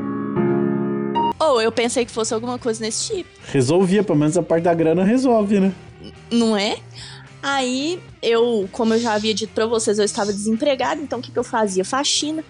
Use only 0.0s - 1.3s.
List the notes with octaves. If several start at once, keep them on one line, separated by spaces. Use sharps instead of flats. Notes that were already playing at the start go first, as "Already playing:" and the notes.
Already playing: A#2 G#3 C#4
C#3 F3 G#3
A#5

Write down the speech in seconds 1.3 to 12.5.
Ou eu pensei que fosse alguma coisa nesse tipo. Resolvia, pelo menos a parte da grana resolve, né? não é? Aí eu, como eu já havia dito pra vocês, eu estava desempregada, então o que, que eu fazia? Faxina.